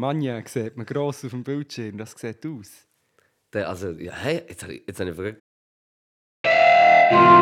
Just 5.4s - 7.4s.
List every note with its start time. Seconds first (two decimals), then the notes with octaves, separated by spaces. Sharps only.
6.45 E5 F5
7.11 E2 G#2 F4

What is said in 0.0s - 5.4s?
Manja sieht man gross auf dem Bildschirm, das sieht aus. Der, also, ja, hey, jetzt habe ich, jetzt hab ich verrückt